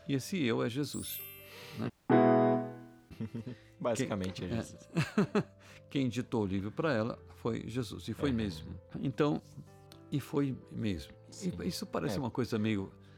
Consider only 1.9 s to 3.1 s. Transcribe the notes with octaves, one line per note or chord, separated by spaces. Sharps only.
B2 G#3 B3 E4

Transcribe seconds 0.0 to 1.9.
e esse eu é Jesus